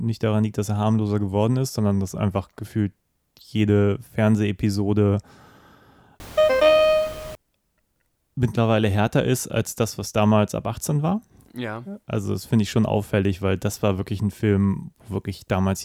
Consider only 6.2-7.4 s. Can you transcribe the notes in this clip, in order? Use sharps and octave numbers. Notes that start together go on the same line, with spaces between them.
D#5
C5
D#5